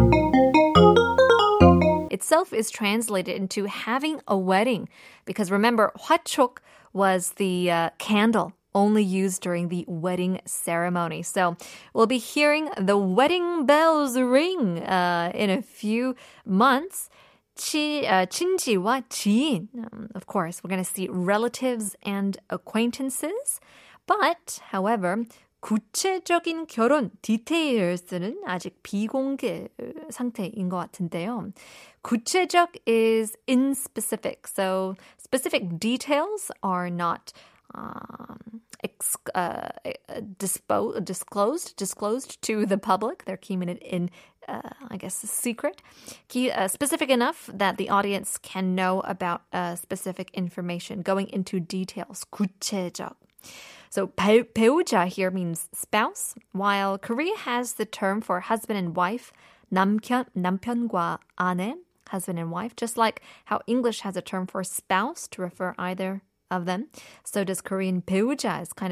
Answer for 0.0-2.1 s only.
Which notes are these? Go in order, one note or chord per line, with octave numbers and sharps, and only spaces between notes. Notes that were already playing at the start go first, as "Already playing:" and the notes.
Already playing: C2 A#2 F3
D#4
C4
D#4
F2 F3 G#4
A#4
C5
A#4
G#4
F2 F3 F4
D#4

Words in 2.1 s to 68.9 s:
itself is translated into having a wedding. Because remember, 화촉 was the uh, candle only used during the wedding ceremony. So we'll be hearing the wedding bells ring uh, in a few months. 치, uh, 친지와 지인. Um, of course, we're going to see relatives and acquaintances. But, however, 구체적인 결혼 디테일스는 아직 비공개 상태인 것 같은데요. 구체적 is in specific. So specific details are not um, ex- uh, dispo- disclosed disclosed to the public. They're keeping it in, uh, I guess, secret. Key, uh, specific enough that the audience can know about uh, specific information. Going into details. 구체적. So 배, 배우자 here means spouse, while Korea has the term for husband and wife, 남편, 남편과 아내, husband and wife, just like how English has a term for spouse to refer either of them. So does Korean 배우자 is kind